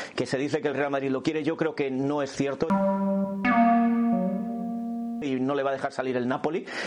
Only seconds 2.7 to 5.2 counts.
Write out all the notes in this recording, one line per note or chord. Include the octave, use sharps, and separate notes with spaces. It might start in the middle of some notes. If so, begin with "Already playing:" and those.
Already playing: G3
B3
A#3
F#3
G3
A#3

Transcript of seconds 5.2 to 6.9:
y no le va a dejar salir el Napoli,